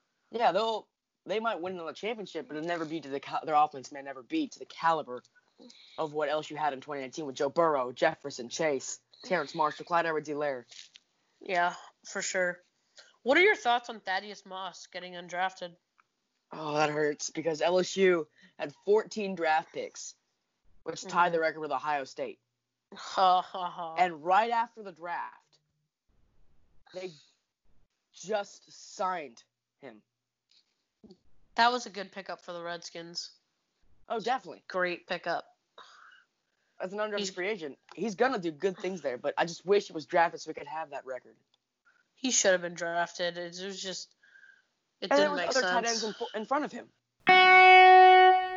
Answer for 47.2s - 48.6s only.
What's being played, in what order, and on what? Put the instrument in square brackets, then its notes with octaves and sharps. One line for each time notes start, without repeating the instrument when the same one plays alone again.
[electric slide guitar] F#4